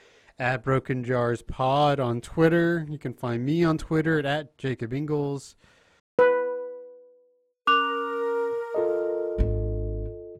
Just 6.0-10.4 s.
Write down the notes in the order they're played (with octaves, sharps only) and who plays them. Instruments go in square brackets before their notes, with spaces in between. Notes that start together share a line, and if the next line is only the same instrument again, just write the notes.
[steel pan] B4
[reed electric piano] C#4 [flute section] A#4 [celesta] D6 F#6 F7
[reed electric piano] F4 A4 D#5
[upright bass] G#1 D4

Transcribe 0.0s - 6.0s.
at Broken Jars Pod on Twitter. You can find me on Twitter at, Jacob Ingalls.